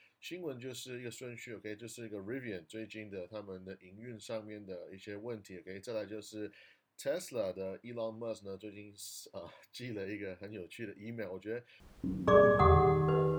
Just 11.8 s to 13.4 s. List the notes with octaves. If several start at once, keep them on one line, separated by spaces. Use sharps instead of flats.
F#3 C4
A#2 G3 G#4 D5 D6
E2 D3 E3 G4 F#5 D#6
D#3
B4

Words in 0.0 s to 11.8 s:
新闻就是一个顺序，OK，就是一个 Rivian 最近的他们的营运上面的一些问题。OK，再来就是。Tesla 的 Elon Musk 呢，最近 啊寄了一个很有趣的 email，我觉得